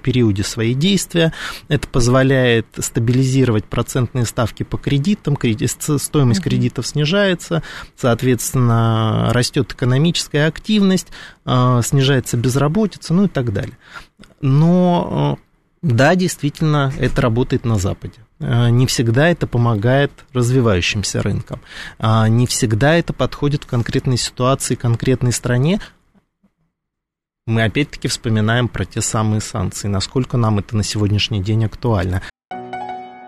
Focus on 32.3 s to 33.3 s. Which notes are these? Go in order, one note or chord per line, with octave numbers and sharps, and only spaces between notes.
B2 F#3 F#5
F#5
G#5
F#5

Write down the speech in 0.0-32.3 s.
периоде свои действия. Это позволяет стабилизировать процентные ставки по кредитам, стоимость кредитов снижается, соответственно, растет экономическая активность, снижается безработица, ну и так далее. Но да, действительно, это работает на Западе. А, не всегда это помогает развивающимся рынкам. А, не всегда это подходит в конкретной ситуации, конкретной стране, мы опять-таки вспоминаем про те самые санкции, насколько нам это на сегодняшний день актуально.